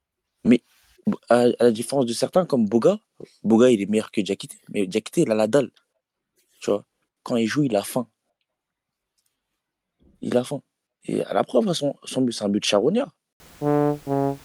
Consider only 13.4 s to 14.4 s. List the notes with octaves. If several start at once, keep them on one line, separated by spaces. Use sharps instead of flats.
D3
C#3